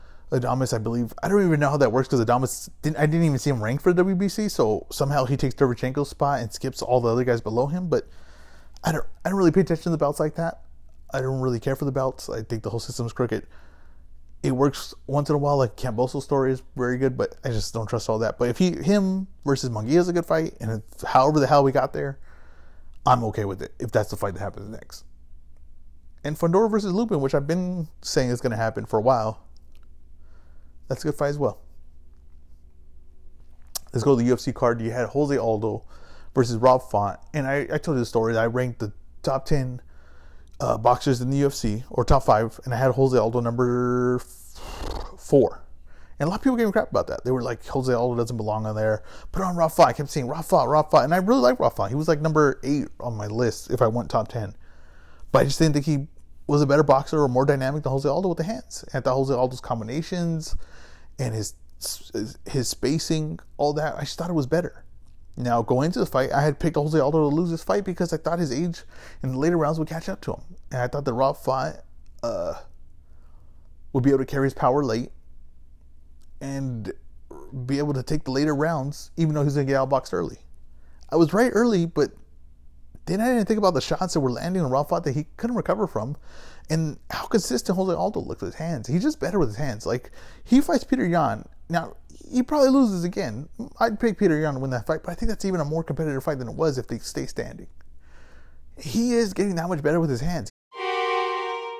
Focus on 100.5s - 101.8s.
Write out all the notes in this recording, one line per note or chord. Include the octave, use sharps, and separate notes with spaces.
F#4 G4 A#4 C6
A#4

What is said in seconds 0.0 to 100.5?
Adames, I believe. I don't even know how that works because Adames didn't. I didn't even see him ranked for the WBC. So somehow he takes Derevyanchenko's spot and skips all the other guys below him. But I don't. I don't really pay attention to the belts like that. I don't really care for the belts. I think the whole system is crooked. It works once in a while. Like Kambosos story is very good, but I just don't trust all that. But if he him versus Munguia is a good fight, and however the hell we got there, I'm okay with it. If that's the fight that happens next. And Fundora versus Lubin, which I've been saying is going to happen for a while that's a good fight as well. Let's go to the UFC card. You had Jose Aldo versus Rob Font. And I, I told you the story. I ranked the top 10 uh, boxers in the UFC, or top five, and I had Jose Aldo number four. And a lot of people gave me crap about that. They were like, Jose Aldo doesn't belong on there. Put on Font. I kept saying Rafa, Rafa. And I really like Rafa. He was like number eight on my list if I went top 10. But I just didn't think he was a better boxer or more dynamic than Jose Aldo with the hands. And thought Jose Aldo's combinations and his his spacing, all that, I just thought it was better. Now, going into the fight, I had picked Jose Aldo to lose this fight because I thought his age in the later rounds would catch up to him. And I thought that fight uh, would be able to carry his power late and be able to take the later rounds, even though he's going to get outboxed early. I was right early, but then I didn't think about the shots that were landing on Font that he couldn't recover from, and how consistent Jose Aldo looked with his hands. He's just better with his hands. Like he fights Petr Yan. Now he probably loses again. I'd pick Petr Yan to win that fight, but I think that's even a more competitive fight than it was if they stay standing. He is getting that much better with his hands.